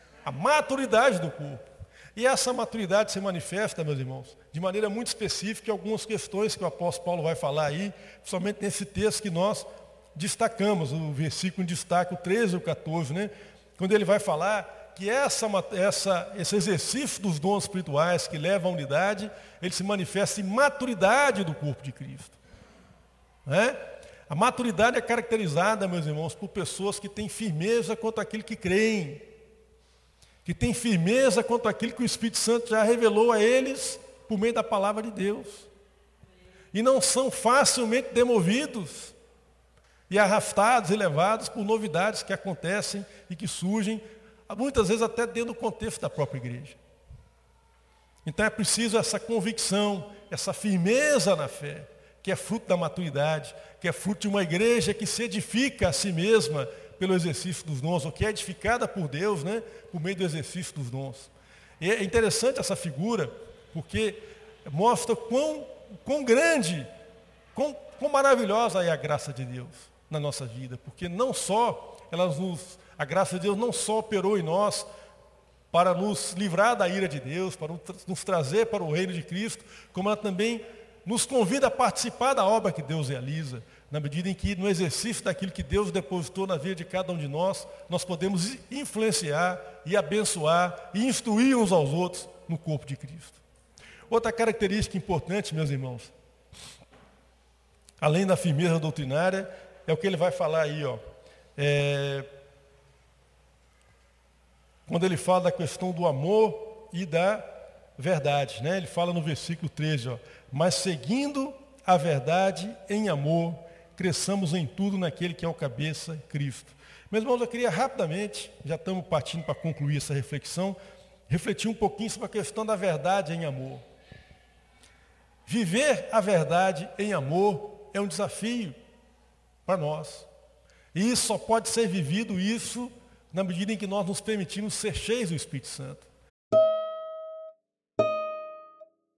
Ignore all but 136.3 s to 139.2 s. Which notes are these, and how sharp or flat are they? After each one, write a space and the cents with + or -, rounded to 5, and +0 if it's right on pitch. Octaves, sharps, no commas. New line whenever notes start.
D#5 +45
D#5 +0